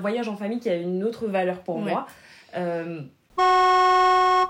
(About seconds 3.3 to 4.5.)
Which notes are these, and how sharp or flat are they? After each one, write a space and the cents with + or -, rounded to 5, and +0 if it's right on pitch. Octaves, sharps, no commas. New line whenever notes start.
F#4 +0 C#6 -30